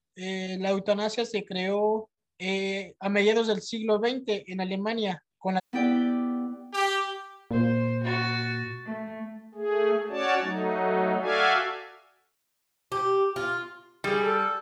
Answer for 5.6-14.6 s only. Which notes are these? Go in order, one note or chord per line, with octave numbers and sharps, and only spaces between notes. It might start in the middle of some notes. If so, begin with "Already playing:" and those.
B3 E4 G4 D5 G5
G4
A#2 C5
F#4 A6
A3
A3 G#4
C#4 F#4 C#5 D5 A5
F#3 A3 D#4
F#4 A4 D5 E5 F5 G#5
G4
F4
G3 G#4
A4